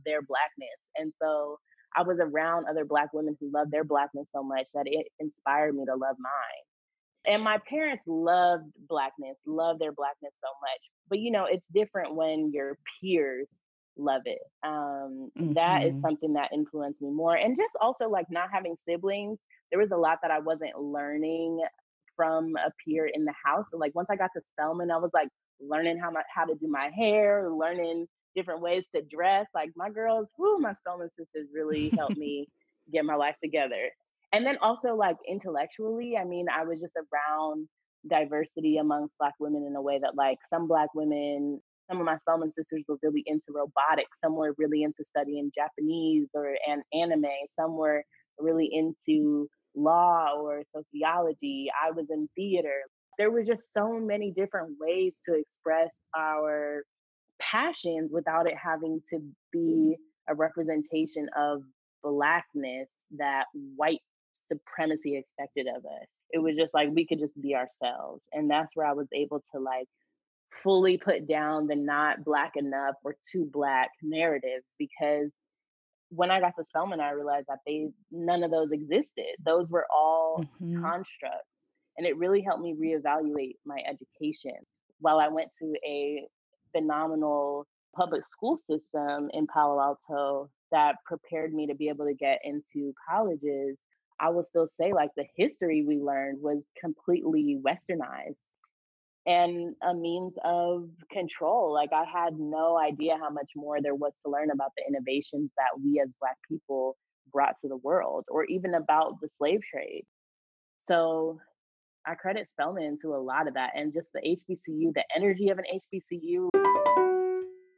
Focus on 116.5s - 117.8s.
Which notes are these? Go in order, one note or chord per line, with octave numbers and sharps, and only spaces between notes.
G4
B5
D5
B5
F#4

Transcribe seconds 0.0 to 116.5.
their blackness. And so I was around other black women who love their blackness so much that it inspired me to love mine. And my parents loved blackness, loved their blackness so much. But you know, it's different when your peers love it. Um, mm-hmm. that is mm-hmm. something that influenced me more. And just also like not having siblings, there was a lot that I wasn't learning from a peer in the house. So like once I got to Spelman, I was like learning how my how to do my hair, learning different ways to dress. Like my girls, whoo, my Spelman sisters really helped me get my life together. And then also like intellectually, I mean, I was just around diversity amongst black women in a way that like some black women some of my Spelman sisters were really into robotics. Some were really into studying Japanese or an anime. Some were really into law or sociology. I was in theater. There were just so many different ways to express our passions without it having to be a representation of blackness that white supremacy expected of us. It was just like we could just be ourselves. And that's where I was able to like fully put down the not black enough or too black narratives because when I got to Spelman, I realized that they none of those existed. Those were all mm-hmm. constructs. And it really helped me reevaluate my education. While I went to a phenomenal public school system in Palo Alto that prepared me to be able to get into colleges, I will still say like the history we learned was completely westernized and a means of control. Like I had no idea how much more there was to learn about the innovations that we as Black people brought to the world, or even about the slave trade. So I credit Spelman to a lot of that, and just the HBCU, the energy of an HBCU.